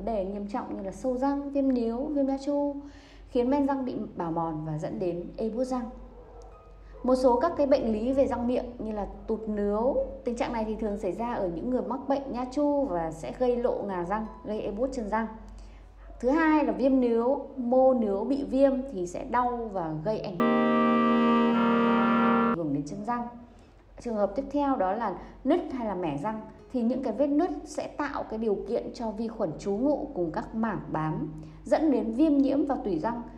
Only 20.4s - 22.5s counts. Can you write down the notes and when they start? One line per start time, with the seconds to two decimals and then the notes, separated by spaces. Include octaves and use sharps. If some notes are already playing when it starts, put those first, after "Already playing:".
Already playing: D#3 A#3 C4 G4
21.52 F2 D#3 G3